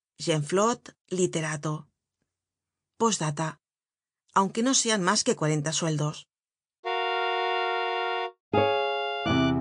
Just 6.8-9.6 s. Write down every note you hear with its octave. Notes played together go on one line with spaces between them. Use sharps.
F#4 A#4 F5
G#4 C#5 F5
E2 C3 D6 F#6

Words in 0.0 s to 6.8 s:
Genflot literato. Postdata aunque no sean mas que cuarenta sueldos.